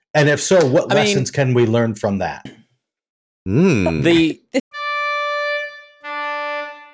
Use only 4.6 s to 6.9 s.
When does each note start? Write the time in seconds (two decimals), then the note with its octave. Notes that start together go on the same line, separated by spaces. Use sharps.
4.73 D5
6.03 D4